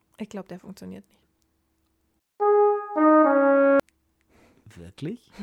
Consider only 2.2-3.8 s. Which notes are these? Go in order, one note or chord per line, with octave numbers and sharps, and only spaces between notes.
G#4
D#4
C#4